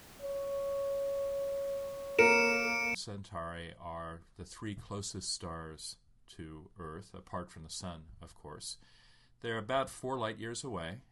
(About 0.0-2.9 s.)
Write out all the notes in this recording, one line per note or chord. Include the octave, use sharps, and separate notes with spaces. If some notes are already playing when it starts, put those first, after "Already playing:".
C#5
A#3 A#4 C#7 D7 E7